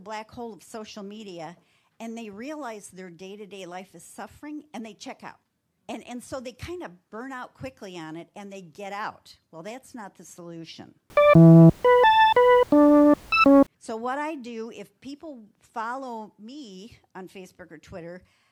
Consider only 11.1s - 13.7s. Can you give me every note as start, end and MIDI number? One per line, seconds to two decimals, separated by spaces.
11.17 11.33 74
11.35 11.69 52
11.85 12.03 71
12.03 12.32 81
12.36 12.63 71
12.72 13.13 62
13.32 13.44 88
13.46 13.62 61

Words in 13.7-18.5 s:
So, what I do, if people follow me on Facebook or Twitter,